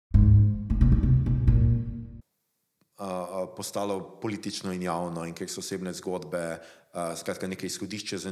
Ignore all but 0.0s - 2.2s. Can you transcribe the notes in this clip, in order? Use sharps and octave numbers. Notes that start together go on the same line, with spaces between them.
G#2
A2
A#2
D3
C3
B2
A#2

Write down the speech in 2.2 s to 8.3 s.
uh, postalo politično in javno in ker so osebne zgodbe uh, skratka neke izhodišče za